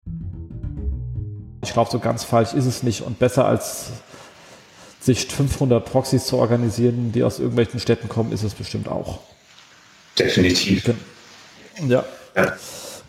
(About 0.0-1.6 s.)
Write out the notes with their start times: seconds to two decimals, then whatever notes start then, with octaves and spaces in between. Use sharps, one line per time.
0.06 E3
0.21 F2
0.33 E2
0.50 A1
0.63 D3
0.77 C#2
0.92 B1
1.15 G#2
1.40 E1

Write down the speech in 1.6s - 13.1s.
Ich glaube, so ganz falsch ist es nicht und besser als sich 500 Proxys zu organisieren, die aus irgendwelchen Städten kommen, ist es bestimmt auch. Definitiv. Ja. ja.